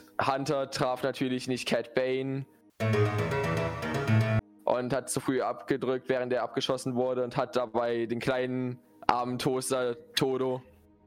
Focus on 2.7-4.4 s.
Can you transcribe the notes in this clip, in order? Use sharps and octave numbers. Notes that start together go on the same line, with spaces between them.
A2 A3
G#2 G#3
G#2 G#3
E2 E3
C#3
E2 E3
E2 E3
D#2 D#3
C#3
A2
A2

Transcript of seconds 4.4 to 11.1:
und hat zu früh abgedrückt, während er abgeschossen wurde und hat dabei den kleinen armen Toaster Todo